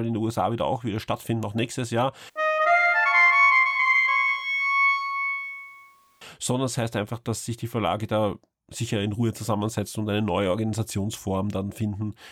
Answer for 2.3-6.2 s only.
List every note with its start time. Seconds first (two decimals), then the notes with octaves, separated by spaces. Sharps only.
2.38 D#5
2.60 D#5
2.66 F5
2.95 A5
3.06 C#6
3.14 C6
3.32 C#6
3.51 C6
3.65 C#6
3.79 C6
4.08 C#6